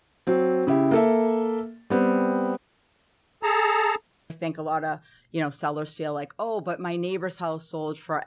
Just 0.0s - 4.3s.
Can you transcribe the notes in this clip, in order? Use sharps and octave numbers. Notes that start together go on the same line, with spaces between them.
F#3 C4
C#3 E4 G4
A#3 A4 E5
G3 B3 C4
G#4 A4 A5 A#5